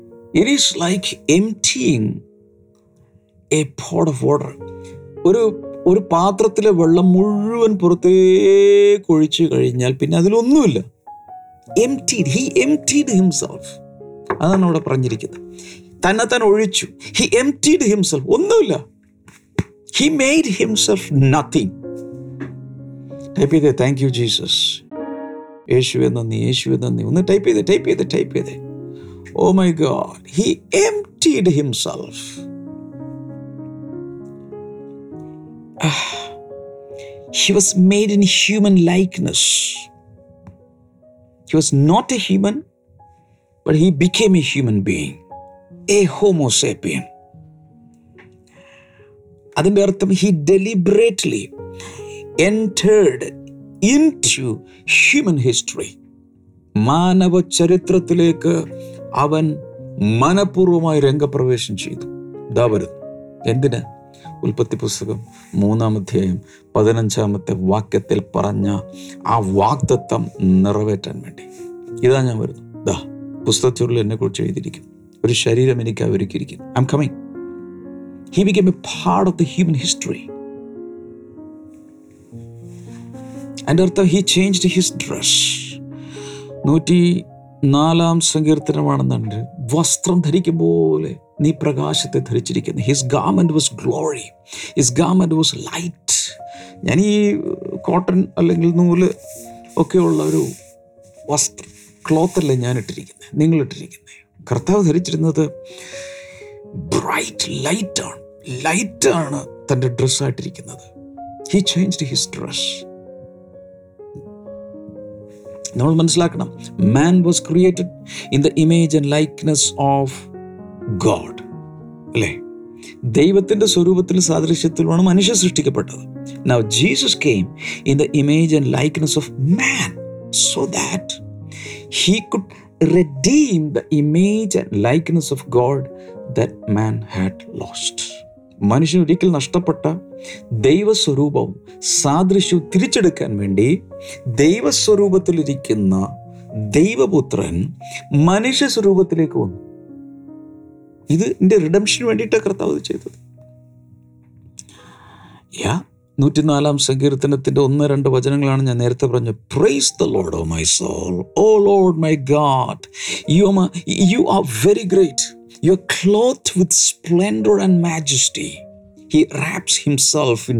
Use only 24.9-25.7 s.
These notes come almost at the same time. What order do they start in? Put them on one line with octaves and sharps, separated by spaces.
D#4 A#4 C#4